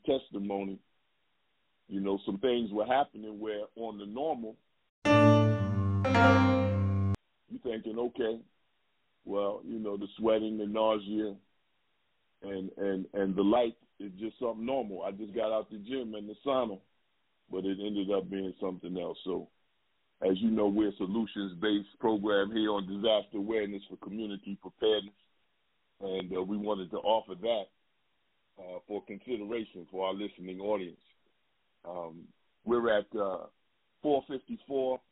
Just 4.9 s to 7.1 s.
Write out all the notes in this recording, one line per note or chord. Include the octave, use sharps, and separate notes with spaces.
A2 D4
G2
G2 C4
A#3
C4
G2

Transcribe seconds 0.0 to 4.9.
testimony, you know, some things were happening where on the normal,